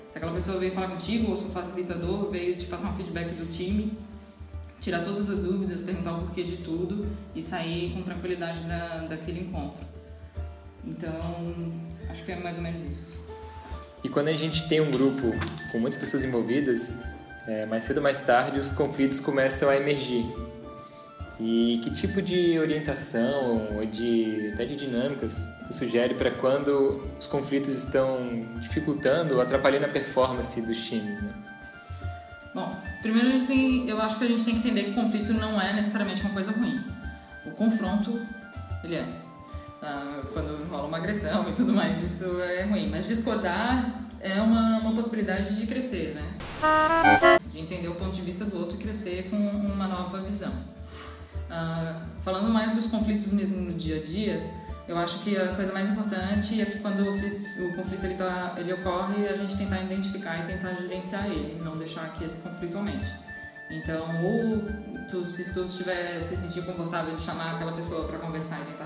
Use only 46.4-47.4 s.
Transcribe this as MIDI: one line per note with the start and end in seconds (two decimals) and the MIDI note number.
46.63 46.86 63
46.88 47.03 64
47.03 47.15 44
47.03 47.15 62
47.03 47.15 78
47.03 47.16 79
47.22 47.34 61
47.22 47.36 65
47.22 47.36 76